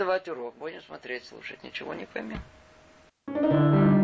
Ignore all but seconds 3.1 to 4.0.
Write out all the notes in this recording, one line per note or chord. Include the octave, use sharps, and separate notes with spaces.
C#4
D4
D#4
D3 D4 E4
G3
D#4 F4